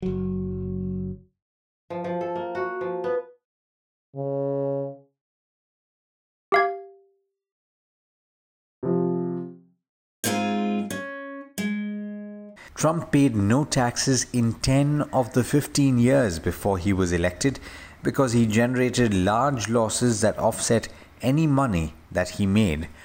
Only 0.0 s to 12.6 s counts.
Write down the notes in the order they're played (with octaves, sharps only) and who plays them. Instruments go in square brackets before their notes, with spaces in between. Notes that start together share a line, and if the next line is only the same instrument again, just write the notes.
[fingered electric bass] F#1 F#3
[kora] F3
F3
A4
A#3
F#4
F3
B3
[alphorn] C#3
[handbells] G4 F5 G#6
[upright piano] C3 F3
[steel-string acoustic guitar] G#2 G#3 C4 F4 G#5
C#4
G#3